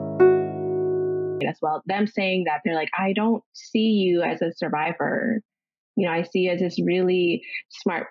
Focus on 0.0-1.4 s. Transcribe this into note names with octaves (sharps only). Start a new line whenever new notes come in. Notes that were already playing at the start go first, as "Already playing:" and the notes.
Already playing: G#2 D#3 C#4 E4
F#4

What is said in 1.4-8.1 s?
it as well. Them saying that they're like, I don't see you as a survivor you know, I see as this really smart